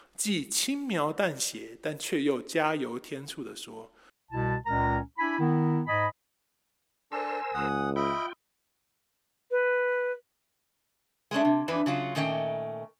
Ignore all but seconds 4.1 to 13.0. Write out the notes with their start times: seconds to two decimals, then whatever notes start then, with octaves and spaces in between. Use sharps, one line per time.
4.31 C2 B2 E4 A5
4.66 C#2 A#2 G#3 C#4 A#4 A#5
5.18 D4 E4 G#5 B5
5.38 D#3 B3 E4
5.87 G#2 D#5 G#5 B5
7.12 D4 A4 A#4 C5 G#5 E6
7.54 C#2 F#5 D#6
7.96 F4 D#5 E5 G5 B5
9.51 B4
11.31 G#3 A3 C#4 D4
11.45 C3
11.68 F2 E3 D4 B4
11.86 C#3 F#3 F4
12.15 A#2 D#3 A3 C#4 D#5 G5